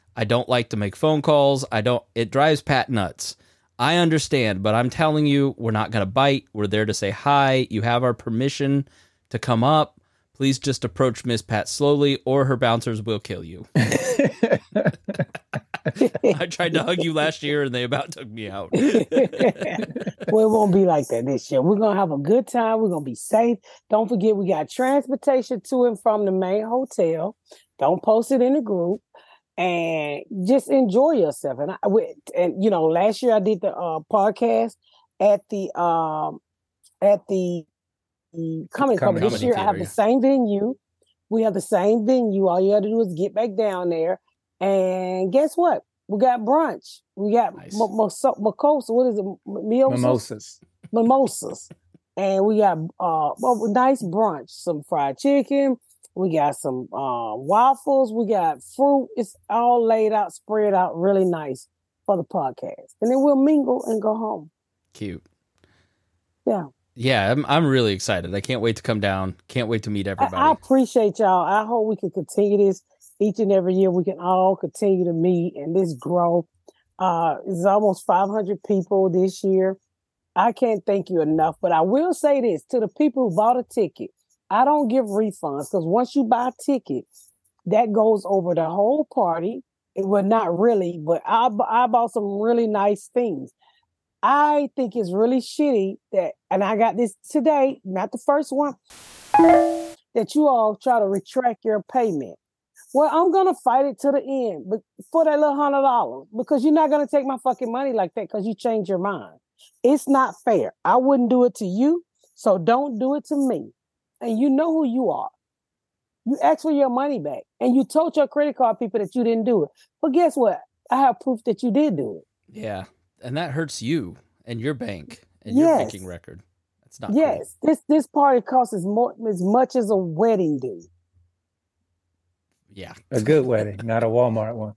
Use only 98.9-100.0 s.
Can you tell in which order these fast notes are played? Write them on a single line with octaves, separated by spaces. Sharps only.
G#5 E4 E5 F5 D5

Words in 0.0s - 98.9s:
I don't like to make phone calls. I don't, it drives Pat nuts. I understand, but I'm telling you, we're not going to bite. We're there to say hi. You have our permission to come up. Please just approach Miss Pat slowly, or her bouncers will kill you. I tried to hug you last year, and they about took me out. well, it won't be like that this year. We're gonna have a good time. We're gonna be safe. Don't forget, we got transportation to and from the main hotel. Don't post it in the group, and just enjoy yourself. And I, and you know, last year I did the uh, podcast at the um at the, coming Comedy This year I have the same venue. We have the same venue. All you have to do is get back down there. And guess what? We got brunch. We got Nice. mo- so- What is it? M- Mimosas? Mimosas. Mimosas. And we got uh a nice brunch. Some fried chicken. We got some uh, waffles. We got fruit. It's all laid out, spread out really nice for the podcast. And then we'll mingle and go home. Cute. Yeah. Yeah, I'm, I'm really excited. I can't wait to come down. Can't wait to meet I, everybody. I appreciate y'all. I hope we can continue this each and every year. We can all continue to meet and this grow. Uh, it's almost 500 people this year. I can't thank you enough, but I will say this to the people who bought a ticket. I don't give refunds because once you buy tickets, that goes over the whole party. It would not really, but I, I bought some really nice things. I think it's really shitty that, and I got this today, not the first one,